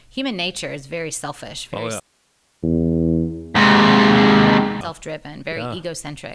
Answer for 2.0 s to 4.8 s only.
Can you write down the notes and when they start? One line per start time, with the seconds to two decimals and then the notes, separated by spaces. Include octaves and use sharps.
2.63 E2
3.55 D#2 C3 G#3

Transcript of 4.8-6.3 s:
self-driven, very Yeah. egocentric.